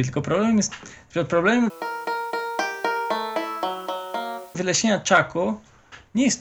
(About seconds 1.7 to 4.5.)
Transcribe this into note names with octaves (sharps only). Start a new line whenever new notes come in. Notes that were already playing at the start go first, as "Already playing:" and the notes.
Already playing: E3
A#4
A#4
A#4
G4
A#4
A3
E4
F#3
F#3
A#3